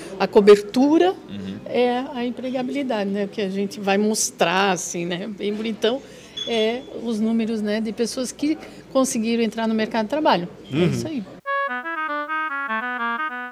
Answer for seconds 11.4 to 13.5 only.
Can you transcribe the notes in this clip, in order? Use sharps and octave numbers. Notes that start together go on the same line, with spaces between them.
C#5
B3
E4
D#4
D4
D#4
C#4
A3
B3
A#3
D#4
B3